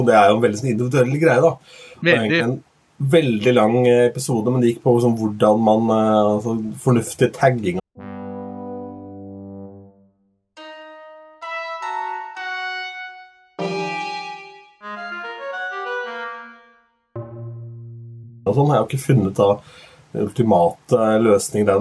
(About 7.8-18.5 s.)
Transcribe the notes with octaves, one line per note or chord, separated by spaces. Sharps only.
G2 B3
D#4
E5 B5
F#4 A5 A#5
F#4 F#5
D#3 F3 G3 G4 G#5
G#3
F5
F4
A#4
C#5
F#5
G4
B4
A#3
A#2